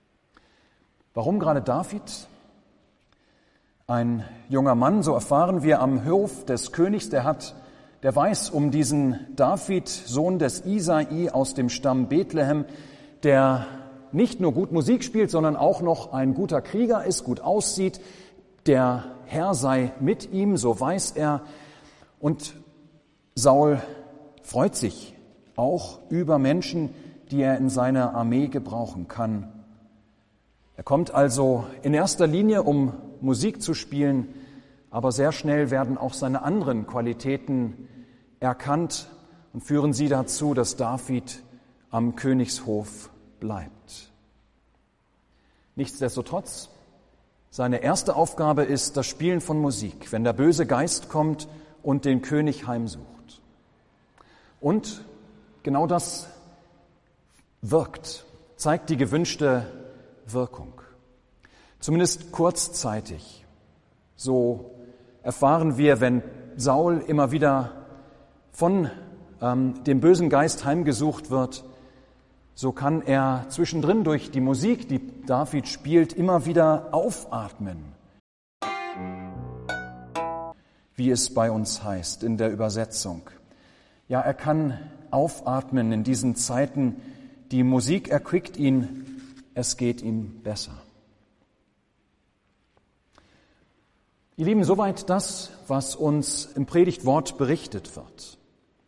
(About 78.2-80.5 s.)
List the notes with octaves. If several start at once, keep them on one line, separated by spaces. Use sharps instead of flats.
F4 G4
F#2
B1
F#5
E3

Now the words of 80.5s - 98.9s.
wie es bei uns heißt in der Übersetzung. Ja, er kann aufatmen in diesen Zeiten. Die Musik erquickt ihn, es geht ihm besser. Ihr Lieben, soweit das, was uns im Predigtwort berichtet wird.